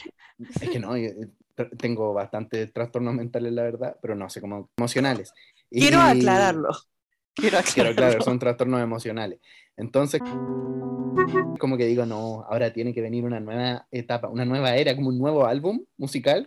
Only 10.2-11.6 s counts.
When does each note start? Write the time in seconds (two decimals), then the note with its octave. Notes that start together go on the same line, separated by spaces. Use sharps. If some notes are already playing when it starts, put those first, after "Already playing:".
Already playing: B3
10.31 C3
10.47 C3
10.64 C3
10.82 B3
10.99 C3
11.16 E3 F#4
11.33 E4 F#4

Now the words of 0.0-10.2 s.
Es que no, yo, eh, tengo bastante trastornos mentales, la verdad, pero no sé, como emocionales. Y- Quiero aclararlo. Quiero aclararlo. Quiero aclarar, son trastornos emocionales. Entonces,